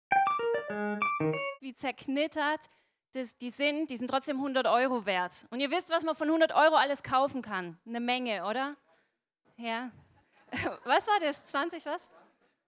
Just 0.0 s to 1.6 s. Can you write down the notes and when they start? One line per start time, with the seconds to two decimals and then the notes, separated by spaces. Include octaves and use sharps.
0.12 G5
0.27 D6
0.39 A#4
0.54 D5
0.70 G#3
1.02 D6
1.20 D#3
1.33 C#5